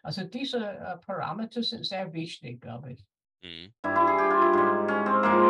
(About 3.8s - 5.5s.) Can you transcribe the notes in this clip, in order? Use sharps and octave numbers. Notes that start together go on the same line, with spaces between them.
G2 G3 E4
E4
G#4
G4
F4
E4
G#2 G3
C#4
C4
G#2 F3 G#3 A#3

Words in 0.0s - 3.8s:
Also diese äh, Parameter sind sehr wichtig, glaube ich. Mhm.